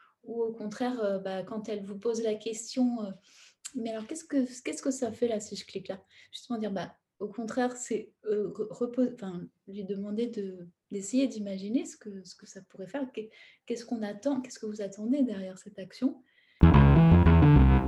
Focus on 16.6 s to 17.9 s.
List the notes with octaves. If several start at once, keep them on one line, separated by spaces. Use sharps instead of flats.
E2
C#2
E3
F2
E2
D3
C2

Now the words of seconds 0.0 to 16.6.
ou au contraire, bah, quand elle vous pose la question mais alors, qu'est-ce que, qu'est-ce que ça fait là si je clique là? Justement dire, bah, au contraire, c'est euh, lui demander de, d'essayer d'imaginer ce que, ce que ça pourrait faire. Qu'est-ce qu'on attend Qu'est-ce que vous attendez derrière cette action